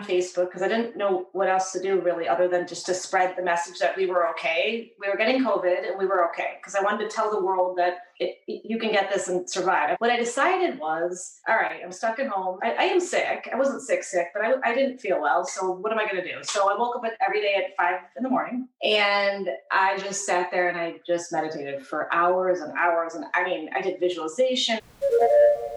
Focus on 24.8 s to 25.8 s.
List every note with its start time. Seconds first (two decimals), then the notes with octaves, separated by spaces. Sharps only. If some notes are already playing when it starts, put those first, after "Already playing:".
25.02 C#5
25.11 A#4
25.20 F5
25.29 D5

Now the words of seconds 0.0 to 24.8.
Facebook because I didn't know what else to do really other than just to spread the message that we were okay. We were getting COVID and we were okay because I wanted to tell the world that it, you can get this and survive. What I decided was, all right, I'm stuck at home. I, I am sick. I wasn't sick, sick, but I, I didn't feel well. So what am I going to do? So I woke up every day at five in the morning and I just sat there and I just meditated for hours and hours. And I mean, I did visualization,